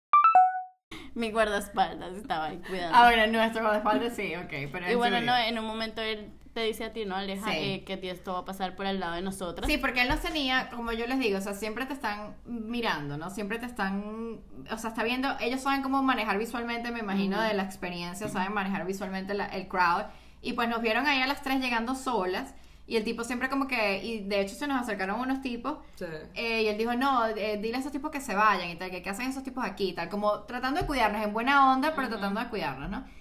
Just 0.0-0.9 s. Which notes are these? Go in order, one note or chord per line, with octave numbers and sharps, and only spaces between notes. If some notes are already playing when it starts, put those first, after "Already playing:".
D6
E6
F#5